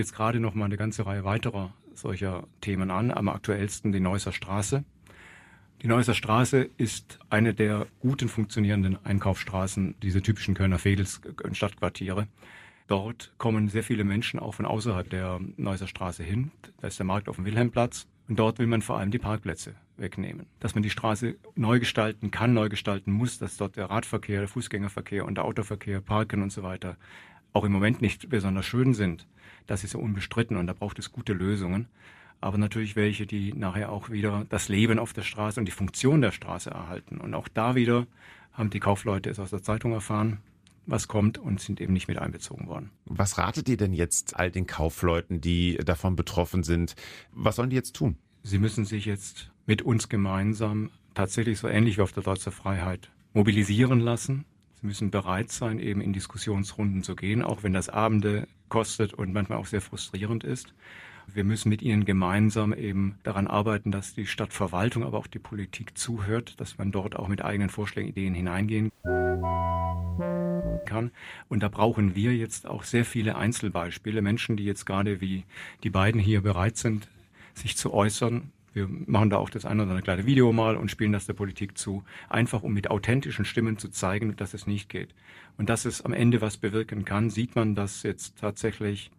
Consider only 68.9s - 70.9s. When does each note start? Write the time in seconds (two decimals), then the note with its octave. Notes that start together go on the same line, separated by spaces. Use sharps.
69.05 F2 F#4 D#5 F#6
69.42 E5 F#5 B5
70.18 F3 D5
70.63 A1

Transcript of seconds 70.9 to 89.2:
kann. Und da brauchen wir jetzt auch sehr viele Einzelbeispiele, Menschen, die jetzt gerade wie die beiden hier bereit sind, sich zu äußern, wir machen da auch das eine oder andere kleine Video mal und spielen das der Politik zu, einfach um mit authentischen Stimmen zu zeigen, dass es nicht geht. Und dass es am Ende was bewirken kann, sieht man, dass jetzt tatsächlich